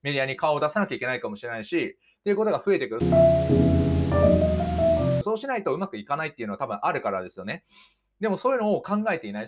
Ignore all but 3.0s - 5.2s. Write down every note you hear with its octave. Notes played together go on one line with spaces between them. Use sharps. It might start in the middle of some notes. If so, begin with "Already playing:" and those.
Already playing: E2 C#3 F3
E5
F1 E2 C#3 E3
D5
E1 D#2 D#3 F#3 D#5
D#5
F5
E5
C3 F3 D5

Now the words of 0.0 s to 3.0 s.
メディアに顔を出さなきゃいけないかもしれないし、っていうことが増えてくる。